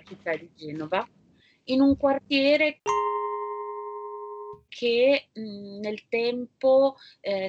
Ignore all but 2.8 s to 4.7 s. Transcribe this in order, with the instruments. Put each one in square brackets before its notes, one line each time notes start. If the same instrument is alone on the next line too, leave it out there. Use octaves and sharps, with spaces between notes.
[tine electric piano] G#4 A#5 C6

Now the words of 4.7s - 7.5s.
che mh, nel tempo eh,